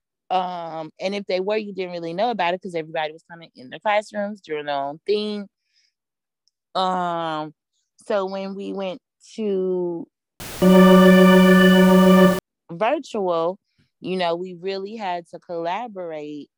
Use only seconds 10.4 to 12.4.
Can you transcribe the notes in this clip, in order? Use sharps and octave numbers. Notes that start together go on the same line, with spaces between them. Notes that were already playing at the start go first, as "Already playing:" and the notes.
F#3 D5